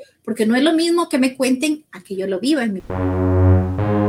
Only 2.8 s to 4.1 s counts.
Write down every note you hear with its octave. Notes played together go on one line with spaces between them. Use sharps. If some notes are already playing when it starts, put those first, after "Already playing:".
F#2
G#2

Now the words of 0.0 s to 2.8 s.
porque no es lo mismo que me cuenten a que yo lo viva en mi